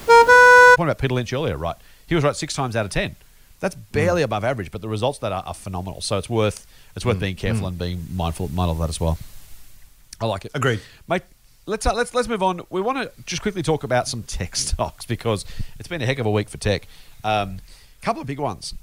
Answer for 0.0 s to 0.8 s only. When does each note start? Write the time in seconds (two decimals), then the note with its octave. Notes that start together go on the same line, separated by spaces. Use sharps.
0.09 A#4
0.28 B4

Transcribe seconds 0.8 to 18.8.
point about Peter Lynch earlier, right? He was right six times out of ten. That's barely above average, but the results that are, are phenomenal. So it's worth it's worth being careful and being mindful mindful of that as well. I like it. Agreed. mate. Let's uh, let's let's move on. We want to just quickly talk about some tech stocks because it's been a heck of a week for tech. A um, couple of big ones.